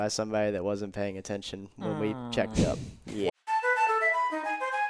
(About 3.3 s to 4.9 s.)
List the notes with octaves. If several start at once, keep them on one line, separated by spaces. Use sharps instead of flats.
A5
B4
A5
A4
E5
B5
D#4
G#5
C5
G#5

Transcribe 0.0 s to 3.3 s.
by somebody that wasn't paying attention when we checked up. Yeah.